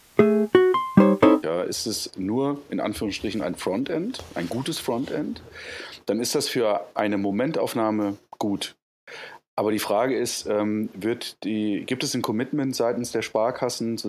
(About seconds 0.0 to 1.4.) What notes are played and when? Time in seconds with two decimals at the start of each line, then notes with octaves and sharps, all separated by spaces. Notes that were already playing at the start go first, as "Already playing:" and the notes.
0.19 A3 G#4
0.55 F#4
0.74 C6
0.97 G3 D#4 C5 C#5
1.22 C4 D#4 E4 A4 C5 C#5